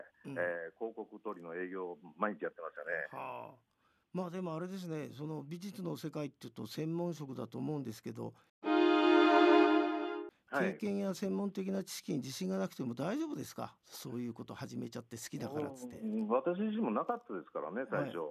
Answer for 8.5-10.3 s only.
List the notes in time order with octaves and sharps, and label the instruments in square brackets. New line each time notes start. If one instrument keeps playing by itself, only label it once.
[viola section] D#4 F4 G#4 F5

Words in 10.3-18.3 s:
はい。経験や専門的な知識に自信がなくても大丈夫ですか？そういうこと始めちゃって好きだからっつって。うん私自身もなかったですからね、最初。